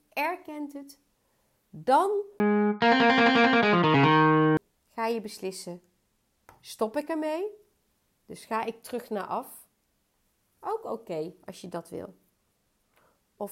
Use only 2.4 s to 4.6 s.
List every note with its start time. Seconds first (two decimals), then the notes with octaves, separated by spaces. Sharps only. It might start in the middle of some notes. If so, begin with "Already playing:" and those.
Already playing: G#3
2.82 A#3
2.92 C4
3.00 A#3
3.10 C4
3.18 A#3
3.26 C4
3.35 A#3
3.44 C4
3.53 A#3
3.63 G#3
3.73 F3
3.84 D#3
3.94 C#3
4.03 D#3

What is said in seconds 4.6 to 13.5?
ga je beslissen: stop ik ermee? Dus ga ik terug naar af? Ook oké als je dat wil. Of